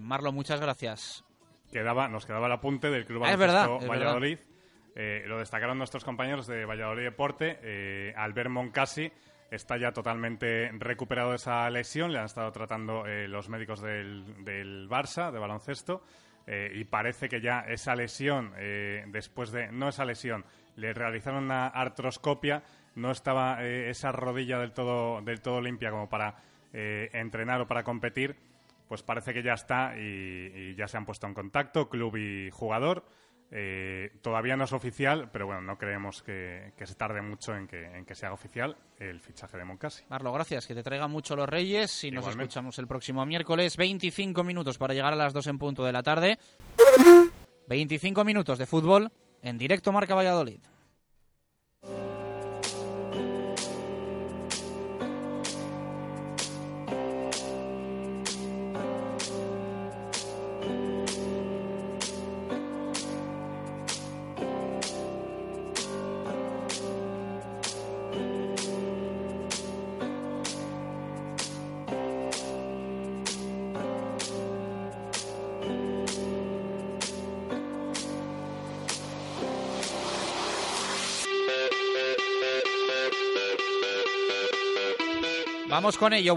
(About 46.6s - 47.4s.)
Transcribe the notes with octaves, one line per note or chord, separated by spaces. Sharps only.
A#4
C#5
C5
C4
F4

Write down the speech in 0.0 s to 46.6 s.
Marlo, muchas gracias. Quedaba, nos quedaba el apunte del Club Baloncesto ah, Valladolid. Eh, lo destacaron nuestros compañeros de Valladolid Deporte. Eh, Albert Moncasi está ya totalmente recuperado de esa lesión. Le han estado tratando eh, los médicos del, del, Barça, de baloncesto. y parece que ya esa lesión, después de. No esa lesión, le realizaron una artroscopia, no estaba eh, esa rodilla del todo, del todo limpia como para eh, entrenar o para competir, pues parece que ya está y, y, ya se han puesto en contacto, club y jugador. Eh, todavía no es oficial, pero bueno, no creemos que, que se tarde mucho en que, en que, se haga oficial el fichaje de Moncasi. Marlo, gracias, que te traigan mucho los Reyes y nos escuchamos el próximo miércoles. 25 minutos para llegar a las 2 en punto de la tarde.